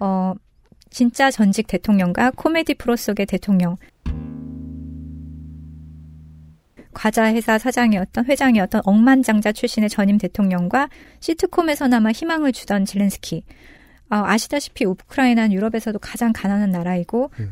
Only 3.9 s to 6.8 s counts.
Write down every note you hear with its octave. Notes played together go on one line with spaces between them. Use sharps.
D#2 C4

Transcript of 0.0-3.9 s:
어 진짜 전직 대통령과 코미디 프로 속의 대통령,